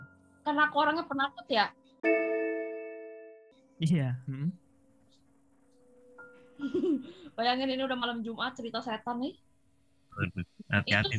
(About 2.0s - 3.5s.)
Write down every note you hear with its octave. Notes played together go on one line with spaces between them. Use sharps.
E4 A4 E5 A6 C#7 E7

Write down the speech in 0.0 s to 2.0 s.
Karena aku orangnya penakut ya.